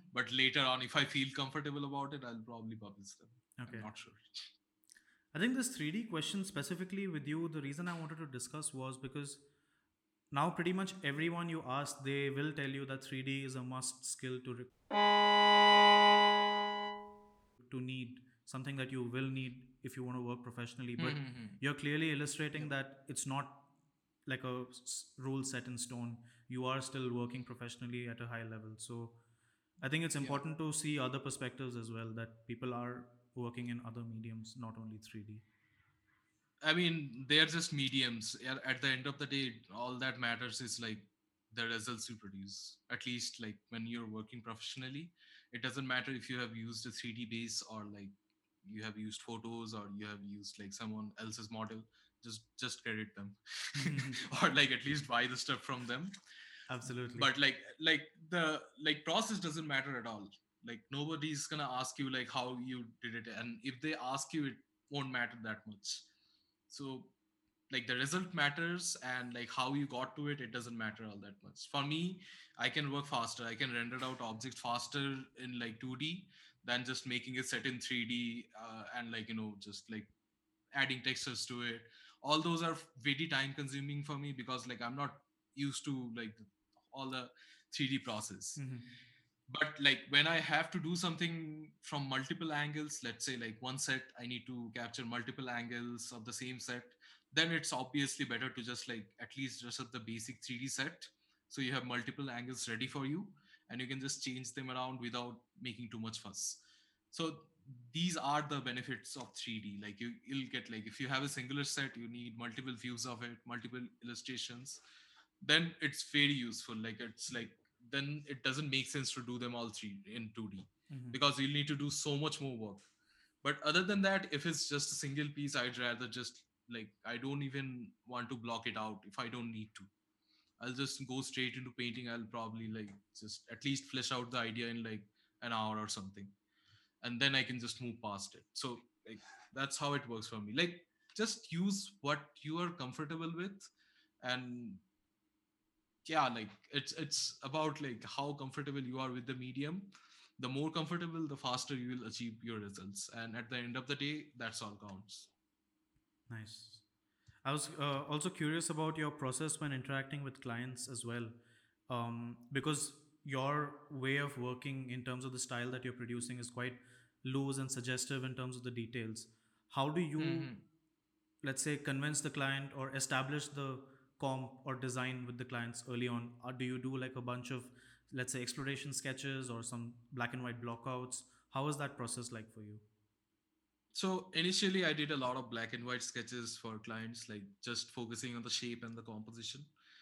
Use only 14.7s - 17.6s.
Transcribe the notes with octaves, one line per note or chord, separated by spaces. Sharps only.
G#3 B5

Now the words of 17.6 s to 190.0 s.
to need something that you will need if you want to work professionally. But Mhm. you're clearly illustrating that it's not like a s- rule set in stone. You are still working professionally at a high level. So I think it's important to see other perspectives as well that people are working in other mediums, not only 3D. I mean, they're just mediums. At the end of the day, all that matters is like the results you produce. At least like when you're working professionally, it doesn't matter if you have used a 3D base or like you have used photos or you have used like someone else's model. Just just credit them, mm-hmm. or like at least buy the stuff from them. Absolutely. But like like the like process doesn't matter at all. Like nobody's gonna ask you like how you did it, and if they ask you, it won't matter that much so like the result matters and like how you got to it it doesn't matter all that much for me i can work faster i can render out objects faster in like 2d than just making it set in 3d uh, and like you know just like adding textures to it. All those are very time consuming for me because like i'm not used to like all the 3d process. Mhm. but like when i have to do something from multiple angles let's say like one set i need to capture multiple angles of the same set then it's obviously better to just like at least dress up the basic 3d set. So you have multiple angles ready for you and you can just change them around without making too much fuss. So these are the benefits of 3d like you, you'll get like if you have a singular set you need multiple views of it multiple illustrations then it's very useful. Like it's like then it doesn't make sense to do them all three in 2d Mhm. because you'll need to do so much more work. But other than that if it's just a single piece i'd rather just like i don't even want to block it out if i don't need to i'll just go straight into painting. I'll probably like just at least flesh out the idea in like an hour or something. And then i can just move past it. So like that's how it works for me. Like just use what you are comfortable with. And yeah like it's it's about like how comfortable you are with the medium. The more comfortable the faster you will achieve your results. And at the end of the day that's all counts. Nice. I was uh, also curious about your process when interacting with clients as well, um, because your way of working in terms of the style that you're producing is quite loose and suggestive in terms of the details. How do you, Mhm. let's say, convince the client or establish the comp or design with the clients early on? Or do you do like a bunch of, let's say, exploration sketches or some black and white blockouts? How is that process like for you? So initially, I did a lot of black and white sketches for clients, like just focusing on the shape and the composition.